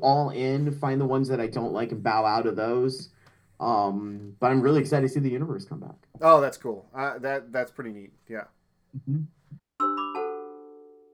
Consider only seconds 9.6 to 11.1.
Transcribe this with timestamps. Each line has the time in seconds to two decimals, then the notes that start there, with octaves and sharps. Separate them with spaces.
9.80 D4 G4 C5 C6 E6
9.97 B5 D6
10.15 F#4 A4 C5 F#5 A5